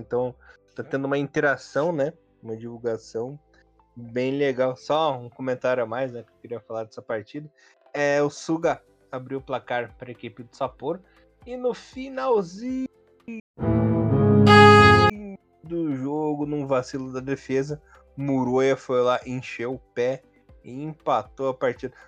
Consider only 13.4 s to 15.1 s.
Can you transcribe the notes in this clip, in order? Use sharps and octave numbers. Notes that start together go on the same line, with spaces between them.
D#2 A2 E3
G#1 C#3 G#3
G#4
F2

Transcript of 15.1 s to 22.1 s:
do jogo, num vacilo da defesa, Muroya foi lá, encheu o pé e empatou a partida.